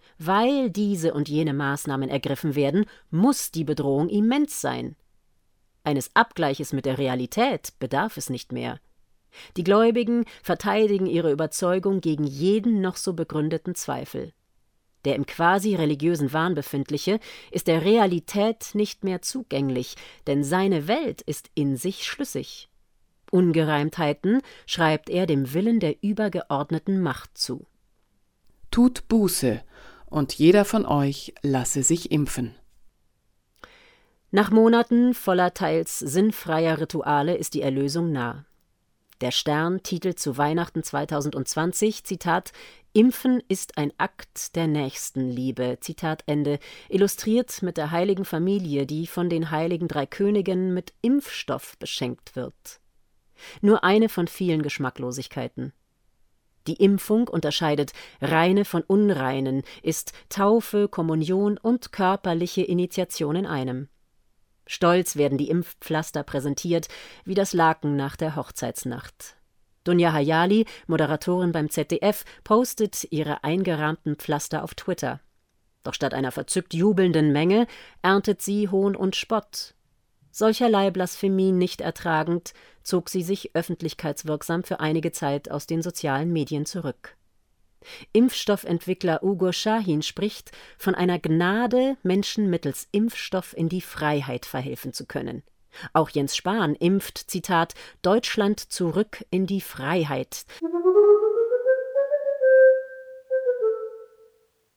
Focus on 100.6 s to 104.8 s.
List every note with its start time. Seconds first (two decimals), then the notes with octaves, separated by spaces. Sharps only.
100.61 E4
100.72 F4
100.83 F#4
100.94 G#4
101.02 G4
101.06 G#4
101.21 A4
101.35 A#4
101.50 B4
101.65 C5
101.95 C#5
102.10 D5
102.25 C#5
102.40 C5
103.30 C5
103.45 B4
103.61 A4